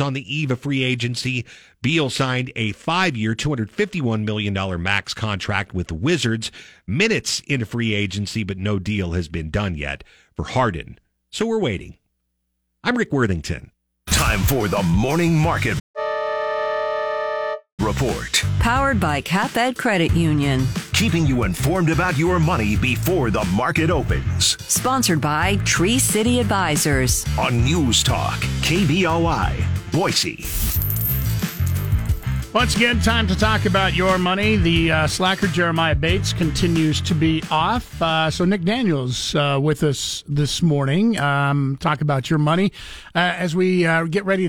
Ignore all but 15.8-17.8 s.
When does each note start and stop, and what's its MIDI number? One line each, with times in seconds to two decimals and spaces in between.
15.97 17.53 69
15.97 17.53 74
15.97 17.53 75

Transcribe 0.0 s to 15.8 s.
on the eve of free agency. Beal signed a five year, $251 million max contract with the Wizards minutes into free agency, but no deal has been done yet for Harden. So we're waiting. I'm Rick Worthington. Time for the Morning Market